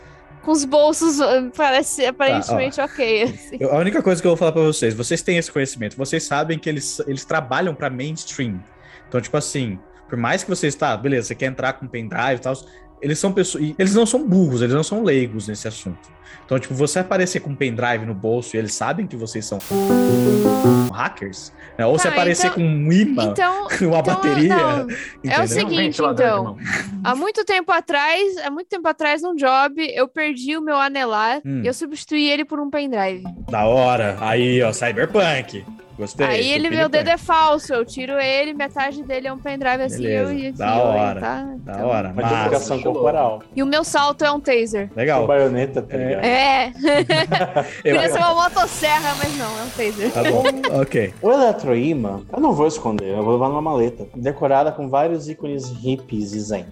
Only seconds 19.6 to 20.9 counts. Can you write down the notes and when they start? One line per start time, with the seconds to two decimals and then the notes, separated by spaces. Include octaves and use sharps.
19.70 G3
19.90 B3
20.08 B2
20.26 G#3
20.45 C4
20.64 B2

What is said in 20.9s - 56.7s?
hackers, né? Ou você aparecer então- com um imã, Então, uma então, bateria, É o seguinte, então. Há muito tempo atrás, há muito tempo atrás, num job, eu perdi o meu anelar Hum. e eu substituí ele por um pendrive. Da hora. Aí, ó, Cyberpunk. Gostei. Aí ele, meu dedo é falso, eu tiro ele, metade dele é um pendrive assim, Beleza, eu e da hora, tá? Da Então- hora, estiloso. corporal. E o meu salto é um taser. Com Legal. baioneta, tá ligado? É, Eu- podia ser uma motosserra, mas não, é um taser. Tá bom, ok. O eletroímã, eu não vou esconder, eu vou levar numa maleta. Decorada com vários ícones hippies e zen.